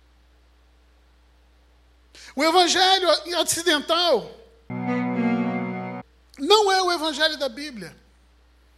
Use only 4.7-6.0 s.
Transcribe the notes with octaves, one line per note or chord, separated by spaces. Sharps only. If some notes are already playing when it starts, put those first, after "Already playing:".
Already playing: B2 F#3
B3
A#3